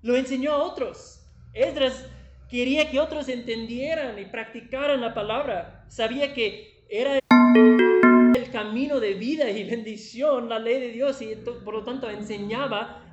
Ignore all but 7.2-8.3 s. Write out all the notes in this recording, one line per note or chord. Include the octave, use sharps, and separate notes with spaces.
B3 A5
A4
F#4
B3